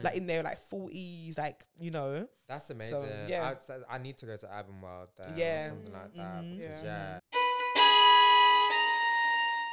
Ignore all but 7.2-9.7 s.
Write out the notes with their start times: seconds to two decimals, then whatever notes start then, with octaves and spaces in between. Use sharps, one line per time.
7.33 B4
7.75 G#4 B5
8.70 A#5